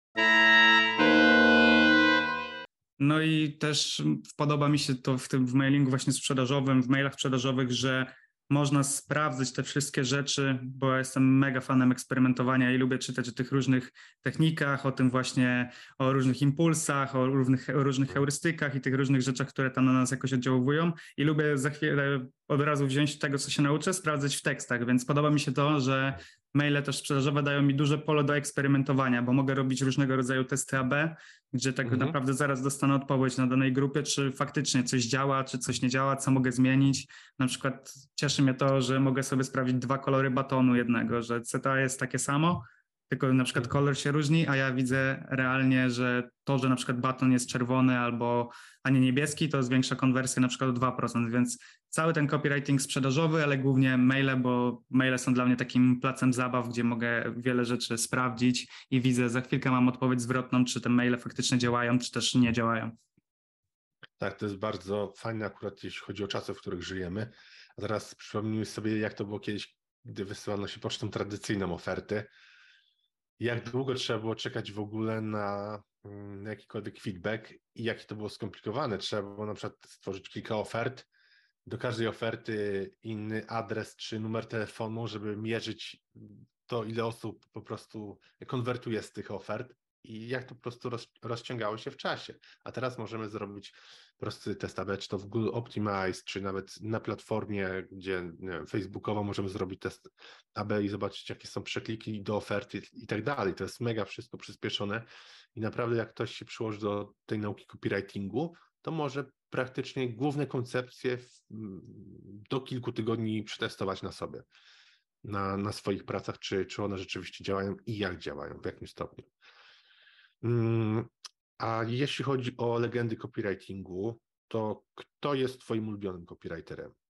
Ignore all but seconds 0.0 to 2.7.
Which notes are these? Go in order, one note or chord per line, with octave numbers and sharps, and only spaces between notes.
A2 E4 A#5
D#2 B4 C5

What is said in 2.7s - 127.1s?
No i też podoba mi się to w tym w mailingu właśnie sprzedażowym, w mailach sprzedażowych, że można sprawdzać te wszystkie rzeczy, bo ja jestem mega fanem eksperymentowania i lubię czytać o tych różnych technikach, o tym właśnie, o różnych impulsach, o różnych, o różnych heurystykach i tych różnych rzeczach, które tam na nas jakoś oddziaływują. I lubię za chwilę od razu wziąć tego, co się nauczę, sprawdzać w tekstach, więc podoba mi się to, że maile też sprzedażowe dają mi duże pole do eksperymentowania, bo mogę robić różnego rodzaju testy AB, gdzie tak mhm. naprawdę zaraz dostanę odpowiedź na danej grupie, czy faktycznie coś działa, czy coś nie działa, co mogę zmienić. Na przykład cieszy mnie to, że mogę sobie sprawdzić dwa kolory batonu jednego, że CTA jest takie samo, tylko na przykład kolor się różni, a ja widzę realnie, że to, że na przykład baton jest czerwony albo, a nie niebieski, to zwiększa konwersję na przykład o 2%, więc cały ten copywriting sprzedażowy, ale głównie maile, bo maile są dla mnie takim placem zabaw, gdzie mogę wiele rzeczy sprawdzić i widzę, za chwilkę mam odpowiedź zwrotną, czy te maile faktycznie działają, czy też nie działają. Tak, to jest bardzo fajne akurat, jeśli chodzi o czasy, w których żyjemy. A teraz przypomnijmy sobie, jak to było kiedyś, gdy wysyłano się pocztą tradycyjną oferty jak długo trzeba było czekać w ogóle na, mm, na jakikolwiek feedback i jakie to było skomplikowane. Trzeba było na przykład stworzyć kilka ofert, do każdej oferty inny adres czy numer telefonu, żeby mierzyć to, ile osób po prostu konwertuje z tych ofert i jak to po prostu roz, rozciągało się w czasie. A teraz możemy zrobić prosty test AB, czy to w Google Optimize, czy nawet na platformie, gdzie wiem, facebookowo możemy zrobić test AB i zobaczyć, jakie są przekliki do oferty i tak dalej. To jest mega wszystko przyspieszone i naprawdę jak ktoś się przyłoży do tej nauki copywritingu, to może praktycznie główne koncepcje w, do kilku tygodni przetestować na sobie, na, na swoich pracach, czy, czy one rzeczywiście działają i jak działają, w jakim stopniu. Mm, a jeśli chodzi o legendy copywritingu, to kto jest Twoim ulubionym copywriterem?